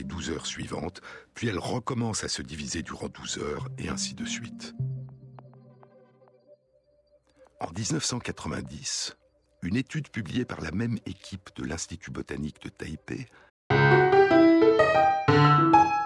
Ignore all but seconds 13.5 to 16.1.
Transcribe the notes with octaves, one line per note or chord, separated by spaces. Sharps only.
C#2
F#4
G4
E4
A4
D#5
G5
D3
E6
E3
G#5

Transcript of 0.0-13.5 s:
12 heures suivantes, puis elles recommencent à se diviser durant 12 heures, et ainsi de suite. En 1990, une étude publiée par la même équipe de l'Institut botanique de Taipei